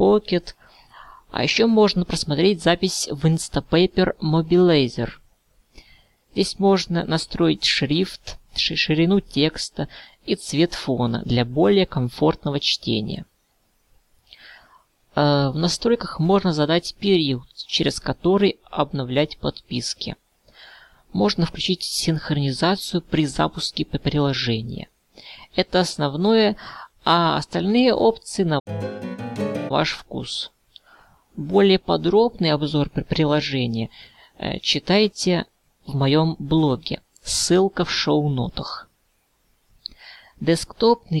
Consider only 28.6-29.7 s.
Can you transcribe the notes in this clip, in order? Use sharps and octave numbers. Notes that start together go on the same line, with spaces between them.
G#2 E3
G#3 C4 F#4 C5
F#3 B3
A#2 B3
D3 G#3 A4 A#4 C#5
C3 F3 A3 D4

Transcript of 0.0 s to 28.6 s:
Pocket, а еще можно просмотреть запись в Instapaper Mobilizer. Здесь можно настроить шрифт, ширину текста и цвет фона для более комфортного чтения. Э, в настройках можно задать период, через который обновлять подписки. Можно включить синхронизацию при запуске приложения. Это основное, а остальные опции на